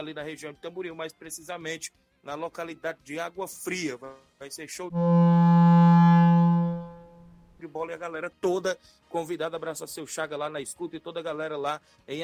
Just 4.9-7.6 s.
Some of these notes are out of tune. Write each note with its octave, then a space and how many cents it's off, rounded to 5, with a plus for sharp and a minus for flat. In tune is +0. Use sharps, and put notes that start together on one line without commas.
F3 -40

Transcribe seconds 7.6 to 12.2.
de bola e a galera toda convidada a abraçar seu Chaga lá na escuta e toda a galera lá em